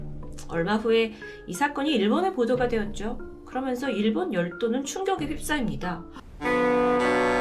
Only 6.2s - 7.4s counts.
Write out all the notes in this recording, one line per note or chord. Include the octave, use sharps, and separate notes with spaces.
D3 F3 B3
B2 F#3 B3 D4 F4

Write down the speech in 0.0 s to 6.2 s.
얼마 후에 이 사건이 일본에 보도가 되었죠. 그러면서 일본 열도는 충격에 휩싸입니다.